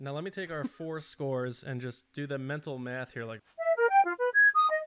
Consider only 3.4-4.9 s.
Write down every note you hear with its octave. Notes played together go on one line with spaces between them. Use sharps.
E5
A#4
G5
F4
B4
G#6
D#6
D#5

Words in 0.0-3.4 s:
now let me take our four scores and just do the mental math here, like